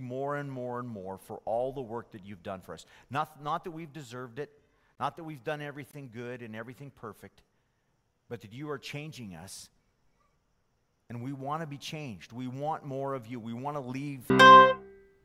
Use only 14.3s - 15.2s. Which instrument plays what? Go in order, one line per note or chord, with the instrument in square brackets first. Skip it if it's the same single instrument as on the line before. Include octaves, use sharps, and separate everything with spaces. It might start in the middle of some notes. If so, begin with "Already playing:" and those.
Already playing: [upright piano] C2 C3 G3
[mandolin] C5